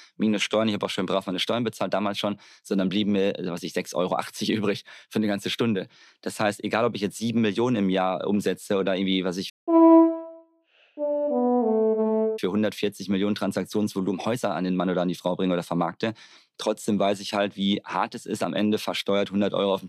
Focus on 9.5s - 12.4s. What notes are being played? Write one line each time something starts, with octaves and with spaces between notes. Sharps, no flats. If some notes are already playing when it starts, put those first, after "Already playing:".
E4
D4
B3
A3
A3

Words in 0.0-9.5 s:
Minus Steuern, ich habe auch schön brav meine Steuern bezahlt, damals schon. Sondern blieben mir, was ich, 6,80 Euro übrig für eine ganze Stunde. Das heißt, egal ob ich jetzt 7 Millionen im Jahr umsetze oder irgendwie, was ich